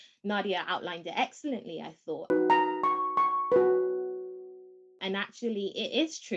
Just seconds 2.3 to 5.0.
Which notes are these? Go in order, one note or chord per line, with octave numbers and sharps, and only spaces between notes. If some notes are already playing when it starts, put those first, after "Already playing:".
Already playing: D#4 F#4 B4
A#5
C#6
C#6
F#4 B4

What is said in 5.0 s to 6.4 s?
And actually, it is true.